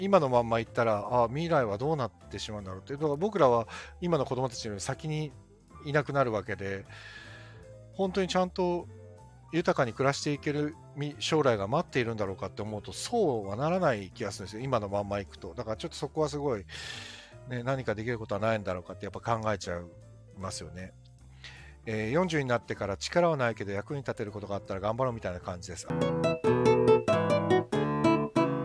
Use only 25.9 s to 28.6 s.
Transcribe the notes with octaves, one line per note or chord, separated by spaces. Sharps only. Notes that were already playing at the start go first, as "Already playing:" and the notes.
Already playing: E2 C#3 E3
C#5
E5
E2 B2 A4
A4
A4
G#2 E3 E5
D5
F#4
D2 D3 G#4
E4
D2 C#3 E3 E4